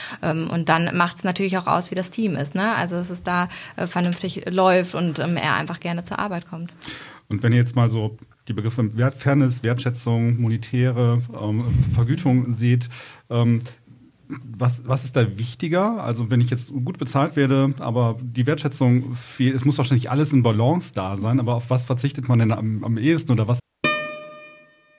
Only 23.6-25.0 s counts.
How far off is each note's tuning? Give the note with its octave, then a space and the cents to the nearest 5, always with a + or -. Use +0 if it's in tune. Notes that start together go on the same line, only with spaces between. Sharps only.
D#5 -45